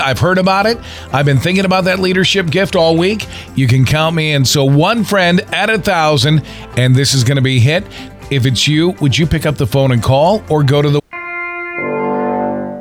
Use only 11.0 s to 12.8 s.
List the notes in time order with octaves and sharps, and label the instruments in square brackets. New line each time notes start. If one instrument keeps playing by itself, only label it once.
[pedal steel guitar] F4
[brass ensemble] G1 D3